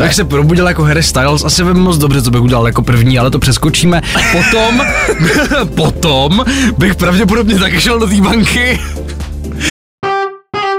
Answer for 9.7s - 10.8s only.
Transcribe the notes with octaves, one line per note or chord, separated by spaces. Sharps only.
G4
G#4
G4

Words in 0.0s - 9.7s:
Kdybych se probudil jako Harry Styles, asi vím moc dobře, co bych udělal jako první, ale to přeskočíme. Potom, potom bych pravděpodobně taky šel do té banky.